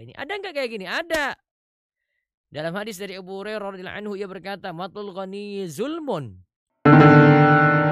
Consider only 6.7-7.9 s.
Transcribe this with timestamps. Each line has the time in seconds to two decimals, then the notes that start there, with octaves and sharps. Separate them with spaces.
6.85 D3
6.93 D#3
7.00 D3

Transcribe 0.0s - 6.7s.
Ini ada nggak kayak gini? Ada. Dalam hadis dari Abu Hurairah radhiyallahu anhu ia berkata, "Matul ghani zulmun."